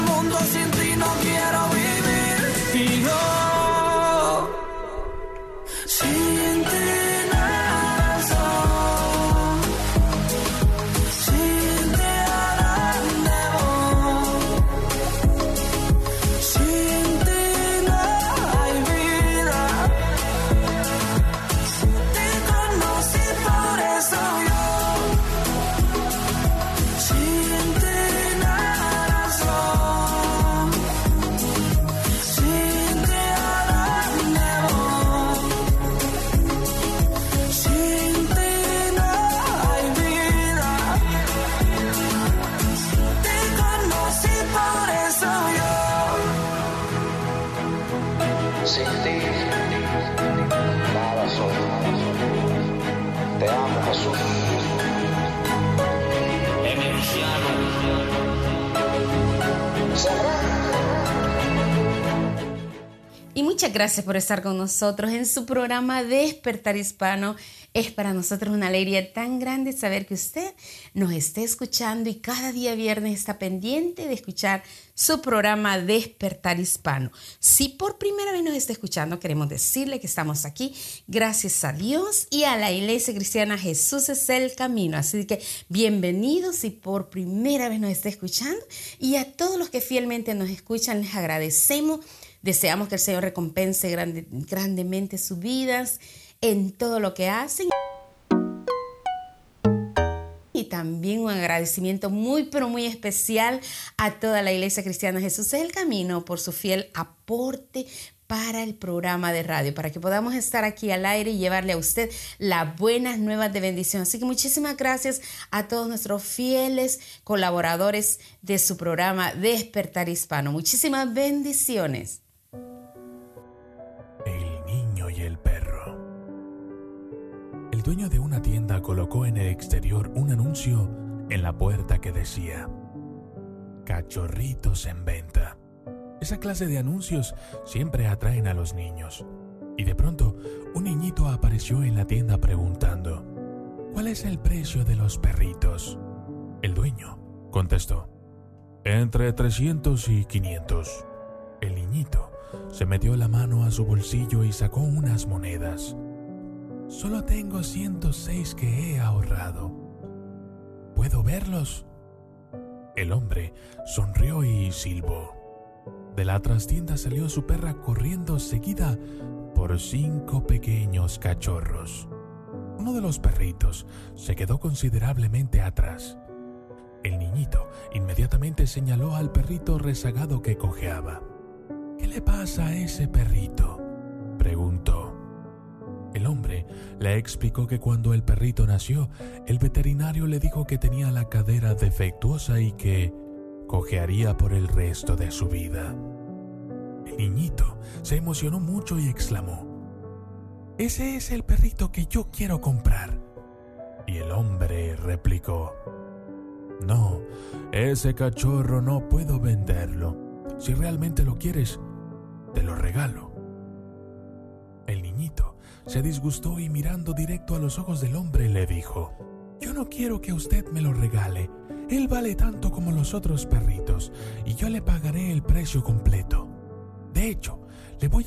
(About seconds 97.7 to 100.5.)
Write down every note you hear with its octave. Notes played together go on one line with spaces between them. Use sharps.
C#5 G5 B5
F#3 A#3 D#4 F#4
B4 C6
F#5
A2 G#3 A4
E2 G#4 D5 F#5 A#5 G6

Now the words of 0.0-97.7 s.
el mundo, sin ti no quiero vivir. Y yo, gracias por estar con nosotros en su programa Despertar Hispano. Es para nosotros una alegría tan grande saber que usted nos esté escuchando y cada día viernes está pendiente de escuchar su programa Despertar Hispano. Si por primera vez nos está escuchando, queremos decirle que estamos aquí gracias a Dios y a la Iglesia Cristiana Jesús es el camino. Así que bienvenidos si por primera vez nos está escuchando y a todos los que fielmente nos escuchan les agradecemos. Deseamos que el Señor recompense grande- grandemente sus vidas en todo lo que hacen